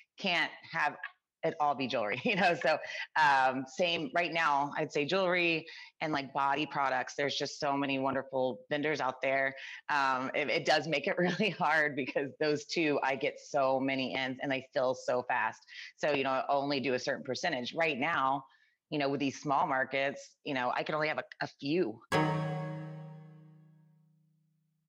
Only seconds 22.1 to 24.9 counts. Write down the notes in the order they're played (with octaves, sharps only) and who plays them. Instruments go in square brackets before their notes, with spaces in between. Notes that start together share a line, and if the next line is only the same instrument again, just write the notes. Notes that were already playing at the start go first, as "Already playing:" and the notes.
[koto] D#3 F#3 C#5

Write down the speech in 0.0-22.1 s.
can't have it all be jewelry, you know. So, um, same right now, I'd say jewelry and like body products. There's just so many wonderful vendors out there. Um, it, it does make it really hard because those two, I get so many ends and they fill so fast. So, you know, I only do a certain percentage right now you know, with these small markets, you know, I can only have a, a few